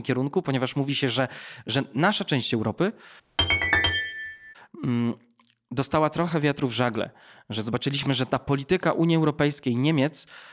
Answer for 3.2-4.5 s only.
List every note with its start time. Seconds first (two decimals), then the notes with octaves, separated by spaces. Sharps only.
3.39 G7
3.50 C#7
3.62 B6
3.73 A6
3.84 G7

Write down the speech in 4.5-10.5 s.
mm, dostała trochę wiatru w żagle, że zobaczyliśmy, że ta polityka Unii Europejskiej, Niemiec,